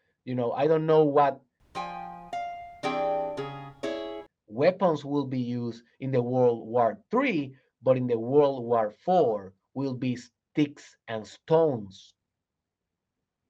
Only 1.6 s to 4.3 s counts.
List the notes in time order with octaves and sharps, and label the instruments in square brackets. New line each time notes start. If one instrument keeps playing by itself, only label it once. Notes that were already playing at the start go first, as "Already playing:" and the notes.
[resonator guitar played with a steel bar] F3 G5 G#5
F5
E3 C4 D4 G4 G#4 G5
C#3 G#4
E4 G#4 C#5